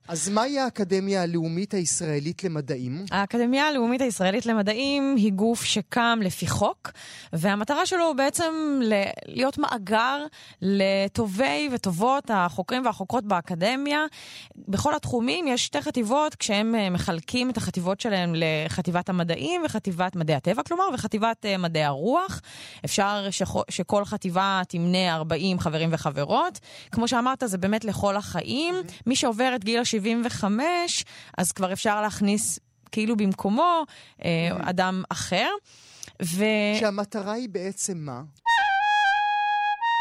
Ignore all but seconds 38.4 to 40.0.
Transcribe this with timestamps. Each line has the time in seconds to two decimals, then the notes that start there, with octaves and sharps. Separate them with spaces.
38.46 A#5
38.58 G5
38.63 G#5
38.69 G5
38.80 G#5
39.04 G5
39.13 G#5
39.81 A#5